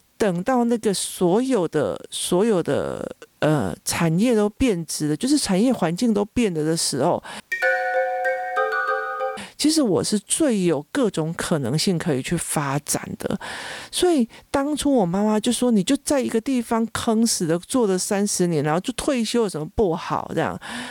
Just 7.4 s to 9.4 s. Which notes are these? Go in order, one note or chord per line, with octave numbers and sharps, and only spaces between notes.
A#6 D7
C5 F#5 F#6 A6
C5 F#5
C5 F#5 G6 A#6
A4 C5 G5 D#6 G6
D6 F#6
A4 C5 G5 D#6 G6
A4 C5 G5